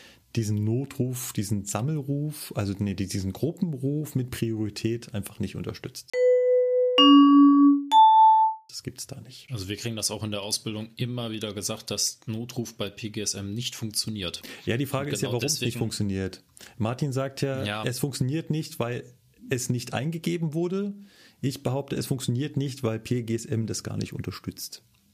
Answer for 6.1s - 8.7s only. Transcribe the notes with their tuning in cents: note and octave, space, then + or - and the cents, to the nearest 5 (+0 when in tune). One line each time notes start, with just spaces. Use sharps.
B4 +20
C#4 +35
A5 +0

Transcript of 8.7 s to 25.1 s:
Das gibt's da nicht. Also wir kriegen das auch in der Ausbildung immer wieder gesagt, dass Notruf bei PGSM nicht funktioniert. Ja, die Frage ist ja, genau warum es nicht funktioniert. Martin sagt ja, ja, es funktioniert nicht, weil es nicht eingegeben wurde. Ich behaupte, es funktioniert nicht, weil PGSM das gar nicht unterstützt.